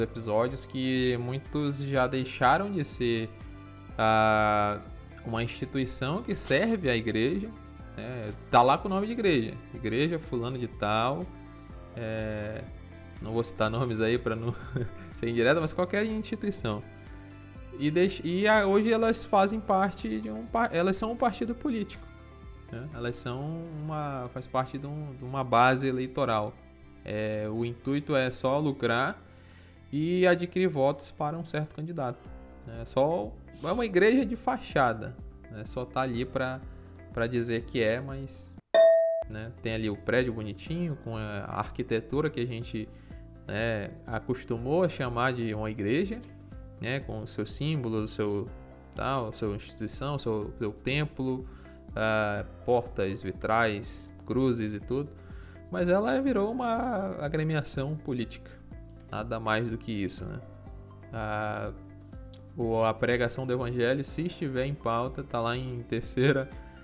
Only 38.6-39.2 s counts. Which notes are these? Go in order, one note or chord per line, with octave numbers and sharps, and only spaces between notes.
E5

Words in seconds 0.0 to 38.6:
episódios que muitos já deixaram de ser ah, uma instituição que serve à igreja é, tá lá com o nome de igreja. Igreja fulano de tal. É, não vou citar nomes aí para não ser indireta, mas qualquer instituição. E, deixe, e a, hoje elas fazem parte de um. Elas são um partido político. Né? Elas são uma. faz parte de, um, de uma base eleitoral. É, o intuito é só lucrar e adquirir votos para um certo candidato. É só é uma igreja de fachada. Né? Só tá ali para para dizer que é, mas